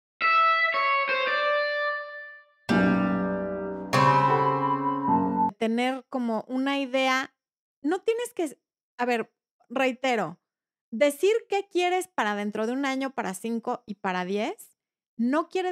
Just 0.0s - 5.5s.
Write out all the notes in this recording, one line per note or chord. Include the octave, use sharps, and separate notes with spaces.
E5
C#5
C5
D5
B1 F#2 A#2 G3
C#3 G3 C4 B5
G4 A4 F#5
F#2 A#3 A5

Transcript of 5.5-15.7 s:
tener como una idea, no tienes que, a ver, reitero, Decir qué quieres para dentro de un año, para cinco y para diez, no quiere